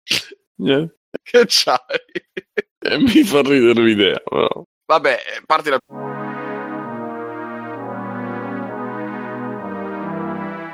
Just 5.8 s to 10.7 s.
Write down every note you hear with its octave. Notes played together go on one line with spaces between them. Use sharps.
C#3 G#3 B3 D#4
A#2 A#3
D#4
A#2 G3 B3 C#4
C#4
B2 G#3 B3 D#4
G2 G3 A#3 D#4
E3 E4